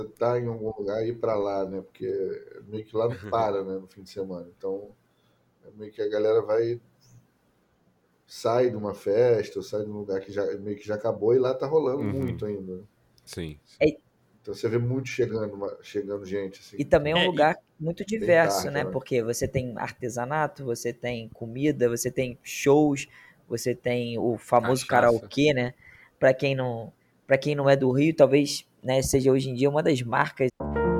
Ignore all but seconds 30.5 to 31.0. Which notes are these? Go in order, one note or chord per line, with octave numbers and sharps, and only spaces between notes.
D2
A#4
F3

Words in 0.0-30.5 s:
estar tá em algum lugar e ir pra lá, né? Porque meio que lá não para, né, no fim de semana. Então, é meio que a galera vai sai de uma festa, ou sai de um lugar que já, meio que já acabou e lá tá rolando uhum. muito ainda. Né? Sim. sim. É, então você vê muito chegando, chegando gente. Assim. E também é um é, lugar e... muito diverso, tarde, né? né? Porque você tem artesanato, você tem comida, você tem shows, você tem o famoso Cachaça. karaokê, né? Para quem não, para quem não é do Rio, talvez né, seja hoje em dia uma das marcas